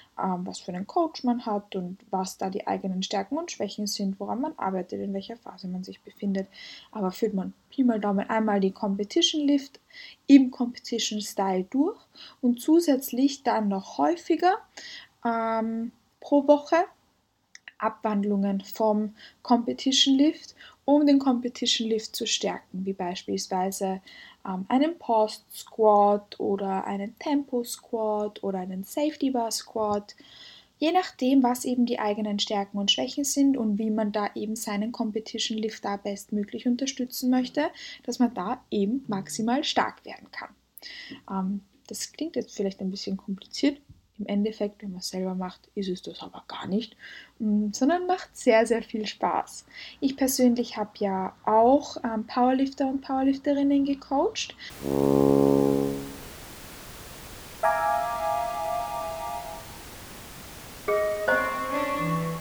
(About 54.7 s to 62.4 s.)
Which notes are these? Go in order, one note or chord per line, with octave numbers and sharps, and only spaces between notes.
C#2
E5 F5 G#5 A#5 D6
G#4 D#5
C4 C5 D#5 A#5 C#6
C#4 D4
E3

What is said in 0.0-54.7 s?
ähm, was für einen Coach man hat und was da die eigenen Stärken und Schwächen sind, woran man arbeitet, in welcher Phase man sich befindet. Aber führt man Pi mal Daumen einmal die Competition Lift im Competition Style durch und zusätzlich dann noch häufiger ähm, pro Woche Abwandlungen vom Competition Lift, um den Competition Lift zu stärken, wie beispielsweise ähm, einen Post Squat oder einen Tempo Squat oder einen Safety Bar Squat. Je nachdem, was eben die eigenen Stärken und Schwächen sind und wie man da eben seinen Competition Lift da bestmöglich unterstützen möchte, dass man da eben maximal stark werden kann. Ähm, Das klingt jetzt vielleicht ein bisschen kompliziert, im Endeffekt, wenn man es selber macht, ist es das aber gar nicht, mm, sondern macht sehr, sehr viel Spaß. Ich persönlich habe ja auch ähm, Powerlifter und Powerlifterinnen gecoacht.